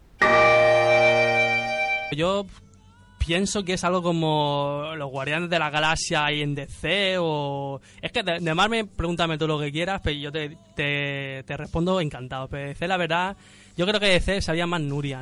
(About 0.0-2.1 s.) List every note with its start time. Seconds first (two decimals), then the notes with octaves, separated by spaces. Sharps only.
0.22 A#2 D#5 G5 D6 A#6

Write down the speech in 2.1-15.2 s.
Yo pienso que es algo como los Guardianes de la Galaxia y en DC o... Es que de, de Marvel pregúntame todo lo que quieras, pero yo te, te, te respondo encantado. Pero DC la verdad, yo creo que DC sabía más Nuria.